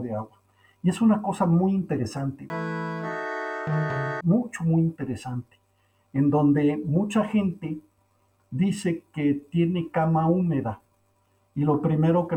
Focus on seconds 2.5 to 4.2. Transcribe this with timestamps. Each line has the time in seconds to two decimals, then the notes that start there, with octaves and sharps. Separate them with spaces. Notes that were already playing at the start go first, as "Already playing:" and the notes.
Already playing: E3 A3 E4 B4 E5
3.01 D#4 F#4 A4 E5
3.67 D#3 D#4 F#4 A4 E5
3.90 C#3